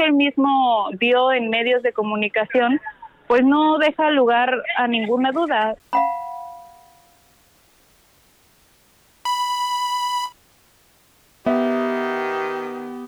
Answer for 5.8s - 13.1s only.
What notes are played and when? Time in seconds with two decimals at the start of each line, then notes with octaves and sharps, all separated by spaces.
5.93 F5 F#5 B5
9.25 B5
11.46 D#3 B3 G4 E5